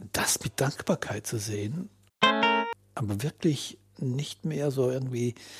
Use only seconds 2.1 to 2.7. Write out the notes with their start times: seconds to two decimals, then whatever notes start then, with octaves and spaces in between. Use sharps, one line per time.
2.23 A3 C5
2.26 C#4
2.43 A#4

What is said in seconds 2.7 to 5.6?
aber wirklich nicht mehr so irgendwie